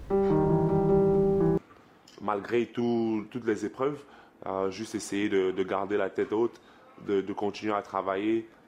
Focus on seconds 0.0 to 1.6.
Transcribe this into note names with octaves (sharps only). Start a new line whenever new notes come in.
G3
D#3
D#3
E3
G3
G3
G3
E3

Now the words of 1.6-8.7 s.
malgré toutes les épreuves, juste essayer de, de, garder la tête haute, de, de continuer à travailler.